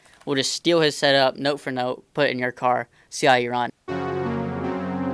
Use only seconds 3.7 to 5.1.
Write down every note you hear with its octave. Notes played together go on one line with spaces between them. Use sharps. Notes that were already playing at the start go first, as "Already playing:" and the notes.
F#2 C#3 F3 F#4
F2 C#3 F#3 A#3
F#2 C#3 F#3 C4